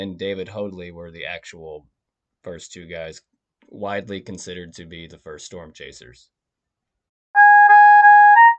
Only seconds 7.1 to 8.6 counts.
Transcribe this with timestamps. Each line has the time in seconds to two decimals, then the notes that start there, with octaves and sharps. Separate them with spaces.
7.36 G#5
7.69 G#5
8.03 G#5
8.36 A#5